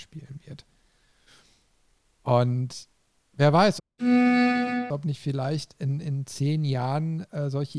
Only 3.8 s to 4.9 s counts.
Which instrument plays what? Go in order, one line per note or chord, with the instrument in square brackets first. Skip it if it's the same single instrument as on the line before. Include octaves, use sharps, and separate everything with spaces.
[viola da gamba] B3